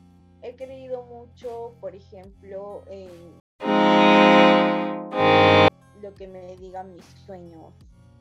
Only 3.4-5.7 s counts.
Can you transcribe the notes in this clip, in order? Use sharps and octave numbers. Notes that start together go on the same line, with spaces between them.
F3 G#3 C4 D#4
G2 D#3 G#3 C4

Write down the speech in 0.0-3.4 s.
he creído mucho, por ejemplo, en